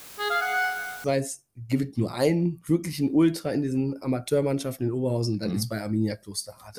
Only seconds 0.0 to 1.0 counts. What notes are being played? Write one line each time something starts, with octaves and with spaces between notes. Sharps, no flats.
G#4
F5
F#5